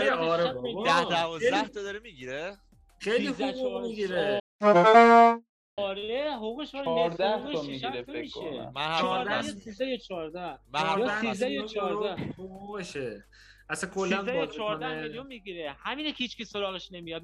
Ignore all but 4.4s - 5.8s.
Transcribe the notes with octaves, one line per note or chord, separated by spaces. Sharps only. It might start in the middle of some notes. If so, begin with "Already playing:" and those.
G#3
F3
A3
A#3